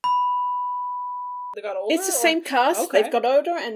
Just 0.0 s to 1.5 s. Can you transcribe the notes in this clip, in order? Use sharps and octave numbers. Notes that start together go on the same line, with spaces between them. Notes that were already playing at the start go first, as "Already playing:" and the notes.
B5